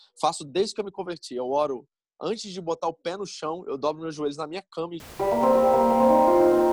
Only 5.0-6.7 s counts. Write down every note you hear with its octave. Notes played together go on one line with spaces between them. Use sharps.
G3
A#3
C4
G3
A#3
A#3
C4
D#4
F4
D#4
C4